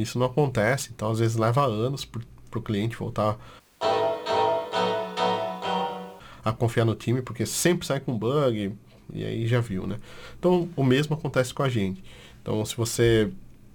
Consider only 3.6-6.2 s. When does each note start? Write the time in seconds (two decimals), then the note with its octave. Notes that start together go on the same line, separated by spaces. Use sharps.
3.81 A1 G2 D#3 A3 D#4
4.26 A1 G2 D#3 A3 D#4
4.72 A2 F#3 B3 D#4 A4
5.17 A2 F#3 B3 D#4 A4
5.62 G2 D#3 F#3